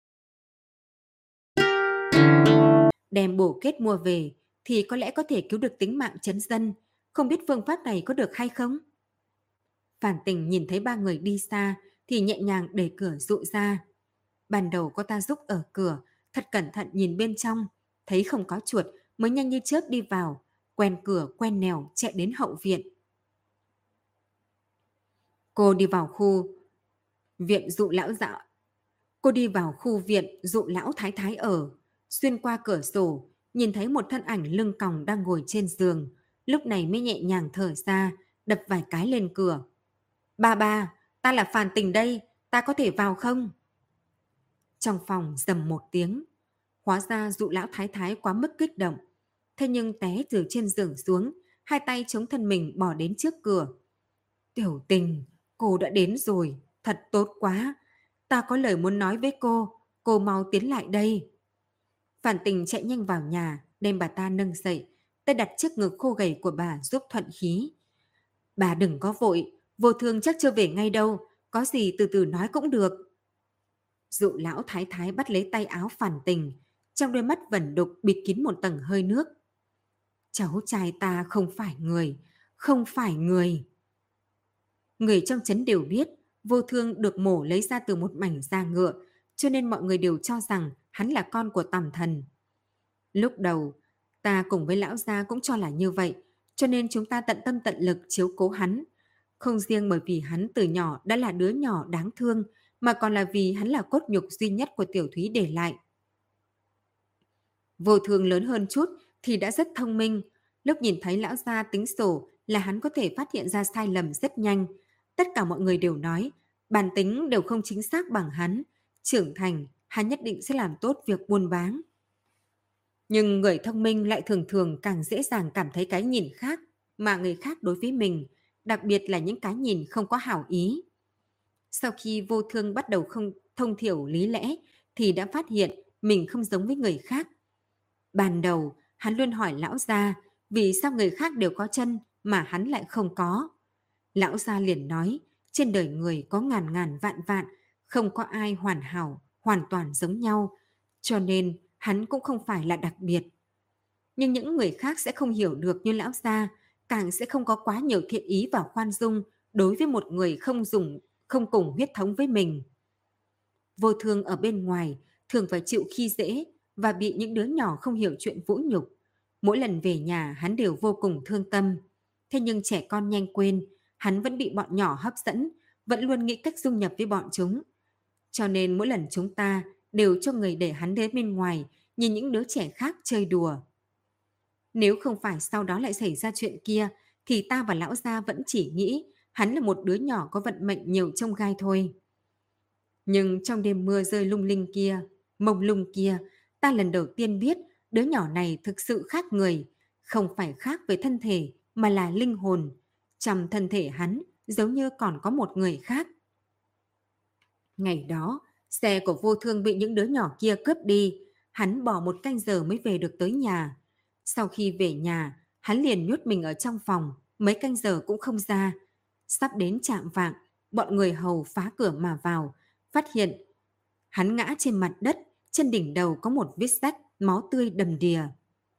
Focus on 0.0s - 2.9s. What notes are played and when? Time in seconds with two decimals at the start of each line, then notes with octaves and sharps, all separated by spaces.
1.57 G4 A#4
2.12 D3 E3 C#4
2.46 A3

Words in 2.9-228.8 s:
đem bổ kết mua về, thì có lẽ có thể cứu được tính mạng chấn dân. Không biết phương pháp này có được hay không? Phản tình nhìn thấy ba người đi xa thì nhẹ nhàng đẩy cửa dụ ra. Ban đầu có ta giúp ở cửa, thật cẩn thận nhìn bên trong, thấy không có chuột mới nhanh như chớp đi vào, quen cửa quen nèo chạy đến hậu viện. Cô đi vào khu viện dụ lão dạo. Cô đi vào khu viện dụ lão thái thái ở, xuyên qua cửa sổ, nhìn thấy một thân ảnh lưng còng đang ngồi trên giường, lúc này mới nhẹ nhàng thở ra, đập vài cái lên cửa. Ba ba, ta là phàn tình đây, ta có thể vào không? Trong phòng dầm một tiếng, hóa ra dụ lão thái thái quá mức kích động. Thế nhưng té từ trên giường xuống, hai tay chống thân mình bỏ đến trước cửa. Tiểu tình, cô đã đến rồi, thật tốt quá. Ta có lời muốn nói với cô, cô mau tiến lại đây. Phản tình chạy nhanh vào nhà, đem bà ta nâng dậy, tay đặt trước ngực khô gầy của bà giúp thuận khí. Bà đừng có vội, vô thương chắc chưa về ngay đâu, có gì từ từ nói cũng được. Dụ lão thái thái bắt lấy tay áo phản tình, trong đôi mắt vẩn đục bịt kín một tầng hơi nước. Cháu trai ta không phải người, không phải người. Người trong chấn đều biết vô thương được mổ lấy ra từ một mảnh da ngựa, cho nên mọi người đều cho rằng hắn là con của tầm thần. Lúc đầu, ta cùng với lão gia cũng cho là như vậy, cho nên chúng ta tận tâm tận lực chiếu cố hắn. Không riêng bởi vì hắn từ nhỏ đã là đứa nhỏ đáng thương, mà còn là vì hắn là cốt nhục duy nhất của tiểu thúy để lại. Vô thường lớn hơn chút thì đã rất thông minh. Lúc nhìn thấy lão gia tính sổ là hắn có thể phát hiện ra sai lầm rất nhanh, Tất cả mọi người đều nói, bản tính đều không chính xác bằng hắn. Trưởng thành, hắn nhất định sẽ làm tốt việc buôn bán. Nhưng người thông minh lại thường thường càng dễ dàng cảm thấy cái nhìn khác mà người khác đối với mình, đặc biệt là những cái nhìn không có hảo ý. Sau khi vô thương bắt đầu không thông thiểu lý lẽ thì đã phát hiện mình không giống với người khác. Ban đầu, hắn luôn hỏi lão gia vì sao người khác đều có chân mà hắn lại không có. Lão gia liền nói, trên đời người có ngàn ngàn vạn vạn, không có ai hoàn hảo, hoàn toàn giống nhau, cho nên hắn cũng không phải là đặc biệt. Nhưng những người khác sẽ không hiểu được như lão gia, càng sẽ không có quá nhiều thiện ý và khoan dung đối với một người không dùng không cùng huyết thống với mình. Vô thương ở bên ngoài thường phải chịu khi dễ và bị những đứa nhỏ không hiểu chuyện vũ nhục. Mỗi lần về nhà hắn đều vô cùng thương tâm. Thế nhưng trẻ con nhanh quên, hắn vẫn bị bọn nhỏ hấp dẫn, vẫn luôn nghĩ cách dung nhập với bọn chúng. Cho nên mỗi lần chúng ta đều cho người để hắn đến bên ngoài, nhìn những đứa trẻ khác chơi đùa. Nếu không phải sau đó lại xảy ra chuyện kia, thì ta và lão gia vẫn chỉ nghĩ hắn là một đứa nhỏ có vận mệnh nhiều trông gai thôi. Nhưng trong đêm mưa rơi lung linh kia, mông lung kia, ta lần đầu tiên biết đứa nhỏ này thực sự khác người, không phải khác về thân thể mà là linh hồn. Trong thân thể hắn giống như còn có một người khác. Ngày đó, xe của vô thương bị những đứa nhỏ kia cướp đi, hắn bỏ một canh giờ mới về được tới nhà. Sau khi về nhà, hắn liền nhốt mình ở trong phòng, mấy canh giờ cũng không ra. Sắp đến chạm vạng, bọn người hầu phá cửa mà vào, phát hiện hắn ngã trên mặt đất, trên đỉnh đầu có một vết rách, máu tươi đầm đìa.